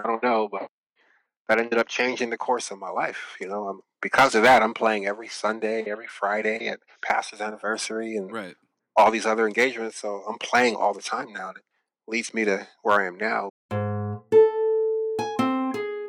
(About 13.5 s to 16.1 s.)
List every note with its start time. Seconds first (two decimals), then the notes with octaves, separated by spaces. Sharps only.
13.71 G#2
14.32 A4
15.19 G#5
15.39 C4
15.74 G#4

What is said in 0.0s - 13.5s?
I don't know, but that ended up changing the course of my life. You know, um, because of that, I'm playing every Sunday, every Friday at pastor's anniversary, and Right. all these other engagements. So I'm playing all the time now. That leads me to where I am now.